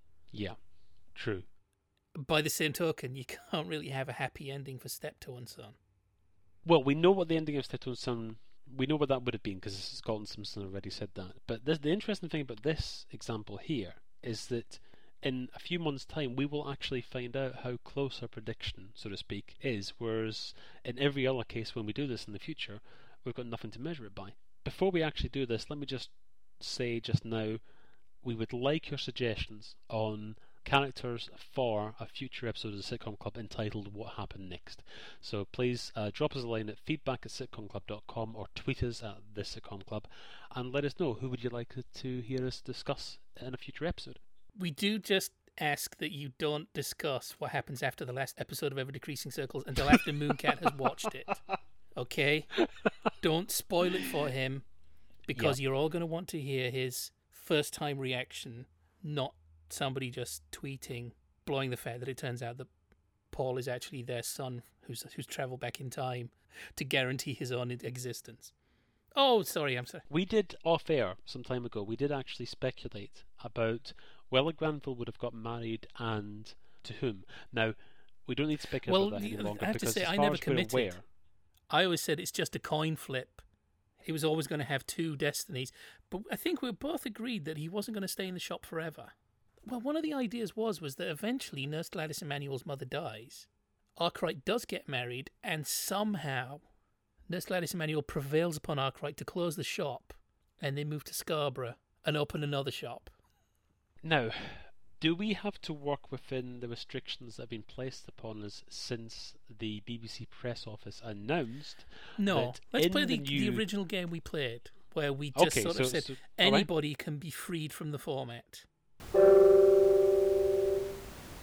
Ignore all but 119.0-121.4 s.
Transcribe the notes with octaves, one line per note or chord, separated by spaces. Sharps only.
F#4 G4 C5 D5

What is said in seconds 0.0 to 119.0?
Yeah, true. By the same token, you can't really have a happy ending for Steptoe and Son. Well, we know what the ending of Steptoe and Son. We know what that would have been because Scott and Simpson already said that. But this, the interesting thing about this example here is that in a few months' time we will actually find out how close our prediction, so to speak, is. Whereas in every other case, when we do this in the future, we've got nothing to measure it by. Before we actually do this, let me just say just now we would like your suggestions on characters for a future episode of the Sitcom Club entitled What Happened Next. So please uh, drop us a line at feedback at sitcomclub.com or tweet us at the Sitcom Club and let us know who would you like to hear us discuss in a future episode. We do just ask that you don't discuss what happens after the last episode of Ever Decreasing Circles until after Mooncat has watched it. Okay? Don't spoil it for him because you're all going to want to hear his first time reaction, not somebody just tweeting, blowing the fact that it turns out that Paul is actually their son who's who's traveled back in time to guarantee his own existence. Oh, sorry, I'm sorry. We did off air some time ago. We did actually speculate about whether Granville would have got married and to whom. Now, we don't need to speculate Well, about that any longer I have to because say, I never committed. aware, I always said it's just a coin flip. He was always going to have two destinies, but I think we both agreed that he wasn't going to stay in the shop forever. Well, one of the ideas was was that eventually Nurse Gladys Emanuel's mother dies. Arkwright does get married, and somehow Nurse Gladys Emanuel prevails upon Arkwright to close the shop, and they move to Scarborough and open another shop. Now, do we have to work within the restrictions that have been placed upon us since the BBC press office announced? No, let's play the, the the original game we played, where we just Okay, sort so- of said so- all right. anybody can be freed from the format.